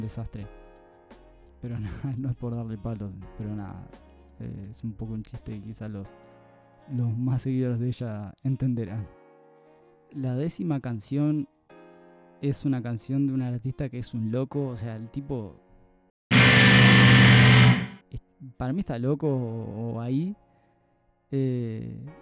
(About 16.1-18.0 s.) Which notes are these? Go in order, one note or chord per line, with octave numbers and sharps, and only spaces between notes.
B1 G3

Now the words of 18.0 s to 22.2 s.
para mí está loco o, ahí, eh,